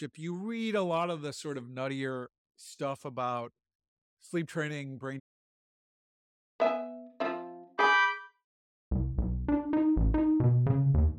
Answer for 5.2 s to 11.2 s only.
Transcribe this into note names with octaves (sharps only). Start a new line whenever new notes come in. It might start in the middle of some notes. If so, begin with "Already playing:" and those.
B3 E5 G#5
F3 C4 E5
G#4 G#5 B5 D6 G6
C2
B1
D4
D#4
A1
D#4
B2
C#3
D#2